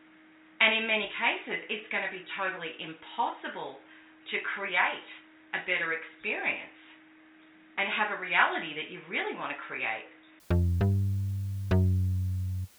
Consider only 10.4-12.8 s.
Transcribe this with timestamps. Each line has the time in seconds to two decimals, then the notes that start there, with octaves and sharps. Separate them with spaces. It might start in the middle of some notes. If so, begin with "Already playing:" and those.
10.50 F2
10.81 G2
11.71 F#2